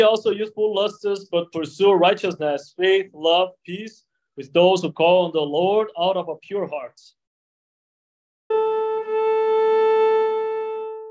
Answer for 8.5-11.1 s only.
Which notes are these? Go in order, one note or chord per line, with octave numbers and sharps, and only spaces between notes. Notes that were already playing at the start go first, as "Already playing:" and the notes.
Already playing: A4
A4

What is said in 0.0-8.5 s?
also youthful lusts, but pursue righteousness, faith, love, peace with those who call on the Lord out of a pure heart.